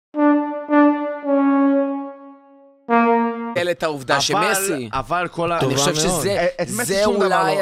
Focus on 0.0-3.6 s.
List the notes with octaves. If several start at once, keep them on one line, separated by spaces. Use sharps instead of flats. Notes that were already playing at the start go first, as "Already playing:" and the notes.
D4
D4
C#4
A#3